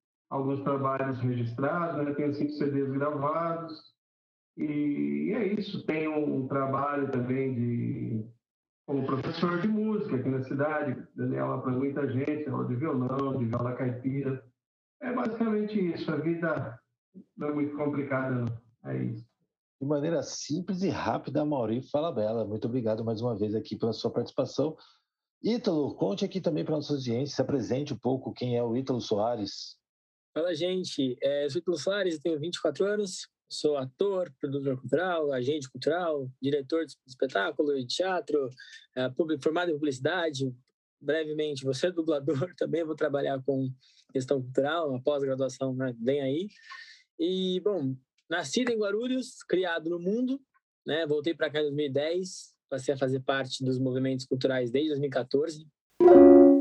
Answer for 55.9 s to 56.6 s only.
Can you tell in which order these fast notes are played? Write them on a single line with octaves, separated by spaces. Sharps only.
F4 F#4 F5 C#5 C#4